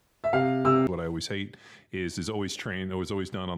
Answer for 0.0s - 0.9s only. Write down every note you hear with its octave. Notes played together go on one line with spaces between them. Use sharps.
E5
C3 F5
C3 E6